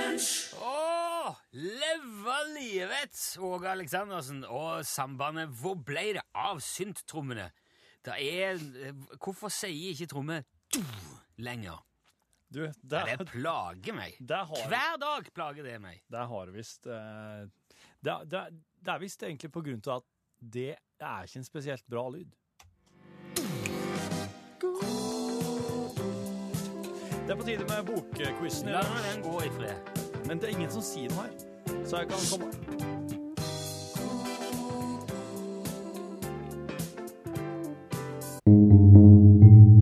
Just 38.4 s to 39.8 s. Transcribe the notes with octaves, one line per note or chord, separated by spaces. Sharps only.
G#2
G2
G#2
A2